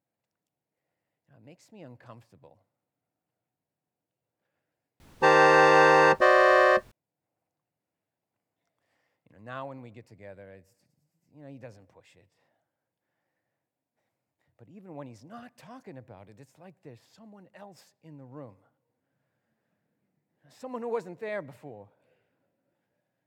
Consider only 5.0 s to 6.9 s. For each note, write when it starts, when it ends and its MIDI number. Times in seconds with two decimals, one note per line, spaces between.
5.22 6.12 51
5.22 6.12 67
5.22 6.12 72
5.22 6.12 81
5.22 6.12 82
6.21 6.76 66
6.21 6.76 72
6.21 6.76 74
6.21 6.76 75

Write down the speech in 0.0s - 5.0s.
it makes me uncomfortable.